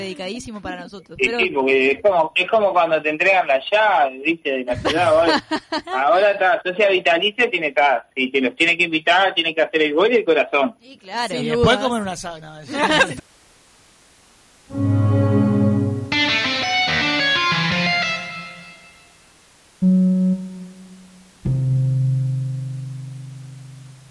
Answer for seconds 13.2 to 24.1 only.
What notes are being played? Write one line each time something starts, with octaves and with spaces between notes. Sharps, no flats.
G#2 B2 G#3 C#4
D4
A3
C4
F#5
D#2
D4
C#5
F4
E3
F3
F5
E5
F#3
C3 D#3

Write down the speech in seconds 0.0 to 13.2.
dedicadísimo para nosotros. Sí, Pero sí, porque es como, es como cuando te entregan la llave, viste, de la ciudad. Ahora, ahora está, socia vitalicia tiene está, si te los tiene que invitar, tiene que hacer el gol y el corazón. Sí, claro. y Sin después comer una. En